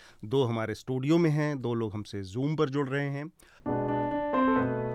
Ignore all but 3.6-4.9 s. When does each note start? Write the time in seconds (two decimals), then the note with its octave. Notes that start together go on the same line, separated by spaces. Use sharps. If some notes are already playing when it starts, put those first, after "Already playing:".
3.66 B2 G#3 B3 D4
3.88 D4
4.11 D4
4.33 C4 C5
4.47 A4
4.56 B2 A3 B3 B4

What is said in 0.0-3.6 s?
दो हमारे स्टूडियो में हैं, दो लोग हमसे जूम पर जुड़ रहे हैं।